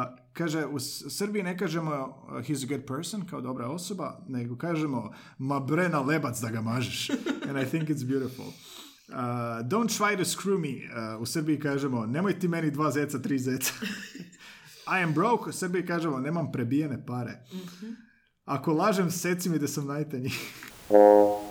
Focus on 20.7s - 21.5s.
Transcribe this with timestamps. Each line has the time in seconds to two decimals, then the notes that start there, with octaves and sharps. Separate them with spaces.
20.92 G#2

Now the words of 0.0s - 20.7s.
kaže, u Srbiji ne kažemo uh, he's a good person, kao dobra osoba, nego kažemo ma bre na lebac da ga mažeš. And I think it's beautiful. Uh, don't try to screw me. Uh, u Srbiji kažemo nemoj ti meni dva zeca, tri zeca. I am broke. U Srbiji kažemo nemam prebijene pare. Ako lažem, seci mi da sam najtanji.